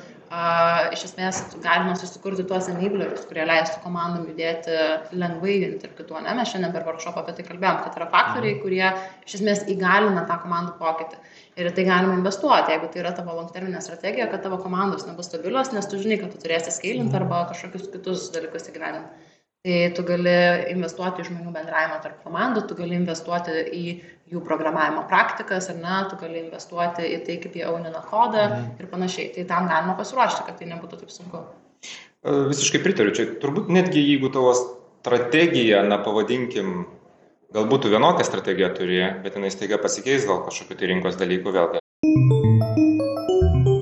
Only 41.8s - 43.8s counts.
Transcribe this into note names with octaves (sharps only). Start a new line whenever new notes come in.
D#4
C3
A4
A2
E5
D#4
C#5
E5
F#4
E2
C3
G4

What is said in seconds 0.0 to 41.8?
a, iš esmės galima susikurti tuos enablerius, kurie leistų komandom judėti lengvai vieni tarp kitų. Ne? Mes šiandien per workshop apie tai kalbėjom, kad yra faktoriai, mhm. kurie iš esmės įgalina tą komandų pokytį. Ir tai galima investuoti, jeigu tai yra tavo long terminė strategija, kad tavo komandos nebus stabilios, nes tu žinai, kad tu turėsi skailinti mhm. arba kažkokius kitus dalykus įgyveninti. Tai tu gali investuoti į žmonių bendravimą tarp komandų, tu gali investuoti į jų programavimo praktikas, ar ne, tu gali investuoti į tai, kaip jie aunina kodą mhm. ir panašiai. Tai tam galima pasiruošti, kad tai nebūtų taip sunku. Visiškai pritariu. Čia turbūt netgi jeigu tavo strategija, na pavadinkim, galbūt tu vienokią strategiją turi, bet jinai staiga pasikeis gal kažkokiu tai rinkos dalykų, vėl